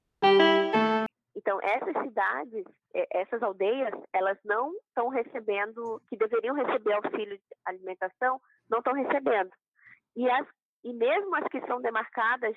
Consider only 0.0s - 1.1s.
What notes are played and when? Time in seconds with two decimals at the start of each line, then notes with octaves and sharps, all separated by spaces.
0.22 G3 G4
0.39 E4
0.73 A3 A4